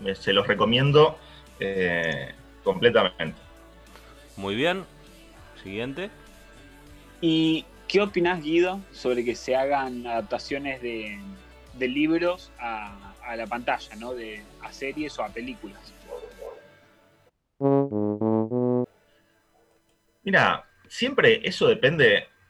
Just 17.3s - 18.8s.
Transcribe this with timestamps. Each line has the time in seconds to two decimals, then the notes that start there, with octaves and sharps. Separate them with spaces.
17.61 C#3
17.91 G#2
18.21 A2
18.51 B2